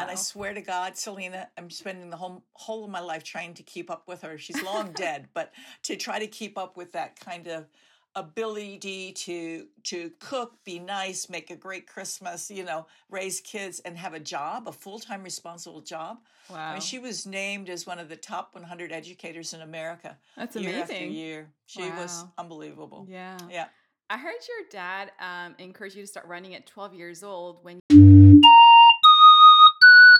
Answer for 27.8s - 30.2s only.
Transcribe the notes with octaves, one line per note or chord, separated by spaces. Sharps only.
G2
A#5
D#6
F#6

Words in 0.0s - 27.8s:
And I swear to God, Celina, I'm spending the whole whole of my life trying to keep up with her. She's long dead, but to try to keep up with that kind of ability to to cook, be nice, make a great Christmas, you know, raise kids and have a job, a full-time responsible job. Wow. I mean, she was named as one of the top 100 educators in America. That's year amazing. After year. She wow. was unbelievable. Yeah. Yeah. I heard your dad um, encourage you to start running at 12 years old when